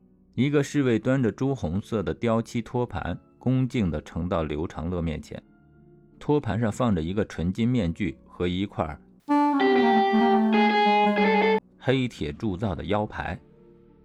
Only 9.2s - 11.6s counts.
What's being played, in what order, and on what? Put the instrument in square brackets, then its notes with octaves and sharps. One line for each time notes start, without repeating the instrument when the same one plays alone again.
[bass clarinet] D4
C#4
[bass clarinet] C4 [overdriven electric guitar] G4
[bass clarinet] B3 [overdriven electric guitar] G4
[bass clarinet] A#3
A3
A3
A#3
A3
[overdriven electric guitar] G#4
G#4
[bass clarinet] G#3
G#3
[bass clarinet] G3 [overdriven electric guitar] G#4
[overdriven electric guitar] A4
G#4
A4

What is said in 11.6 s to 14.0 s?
黑铁铸造的腰牌。